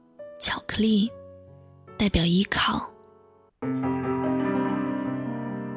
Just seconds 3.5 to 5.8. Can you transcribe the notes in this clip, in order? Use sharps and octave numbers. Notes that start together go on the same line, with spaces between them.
C3 A4
F2 G4
C3 G4
F2 D#4
D4
G3
C4
G3 D4
G3
C3
A#3
G3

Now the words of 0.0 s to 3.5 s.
：“巧克力代表依靠。”